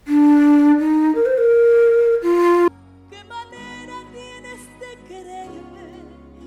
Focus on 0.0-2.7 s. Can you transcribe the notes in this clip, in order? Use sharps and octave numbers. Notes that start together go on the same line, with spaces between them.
D4
D#4
A#4
C5
A#4
F4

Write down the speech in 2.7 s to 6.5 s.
¿Qué manera tienes de quererme,